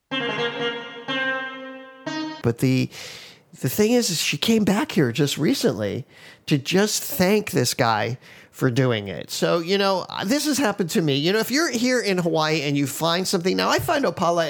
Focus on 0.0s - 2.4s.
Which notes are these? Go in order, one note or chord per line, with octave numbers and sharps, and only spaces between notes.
C4
A#3
G#3
A#3
C4
A#3
C4
D#4